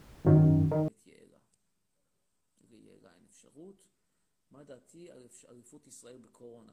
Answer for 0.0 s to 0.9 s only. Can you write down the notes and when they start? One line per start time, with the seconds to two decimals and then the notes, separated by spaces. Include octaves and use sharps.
0.25 G#1 F#2 D#3
0.71 D#3